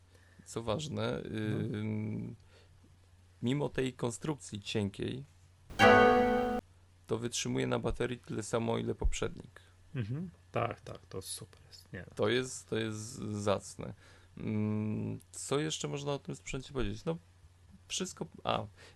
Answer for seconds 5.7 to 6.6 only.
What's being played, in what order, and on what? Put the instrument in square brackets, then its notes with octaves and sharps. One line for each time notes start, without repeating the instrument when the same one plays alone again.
[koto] A3 B3 G4 C#5 G5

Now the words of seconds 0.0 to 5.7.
Co ważne, y, No. mimo tej konstrukcji cienkiej,